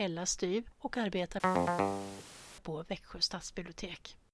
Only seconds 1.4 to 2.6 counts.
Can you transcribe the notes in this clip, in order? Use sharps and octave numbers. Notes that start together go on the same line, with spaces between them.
F#3
F2
F3
G2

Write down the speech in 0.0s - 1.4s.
Ella Styv och arbetar